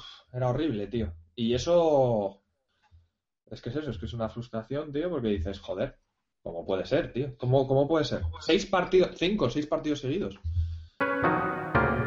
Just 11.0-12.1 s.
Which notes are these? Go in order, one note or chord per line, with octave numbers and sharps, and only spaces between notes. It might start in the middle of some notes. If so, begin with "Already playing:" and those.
C#4 B4 C#5
D#3 F3 F#3 D#4 F#4
D2 C#3 A#3 C#4 F4 G5